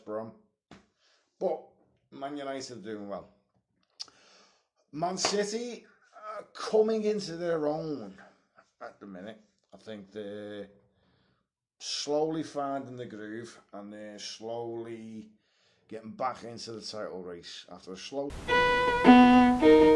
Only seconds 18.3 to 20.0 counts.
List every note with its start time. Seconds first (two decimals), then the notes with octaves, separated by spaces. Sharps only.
18.49 B4
19.04 B3
19.61 D#4 A#4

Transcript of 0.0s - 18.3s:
Brom. But Man United are doing well. Man City are coming into their own at the minute. I think they're slowly finding the groove and they're slowly getting back into the title race after a slow